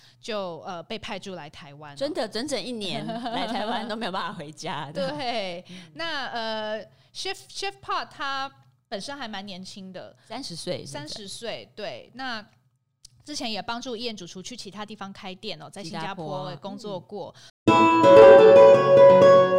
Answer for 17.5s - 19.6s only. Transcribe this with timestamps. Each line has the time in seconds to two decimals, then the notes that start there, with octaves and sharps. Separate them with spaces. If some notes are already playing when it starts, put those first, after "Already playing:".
17.68 E3 E4
18.03 F#3 E4
18.16 A4
18.22 G4
18.38 F#3 A4
18.56 B4
18.73 C#3 C#5
18.97 B4
19.09 F#3
19.21 C#5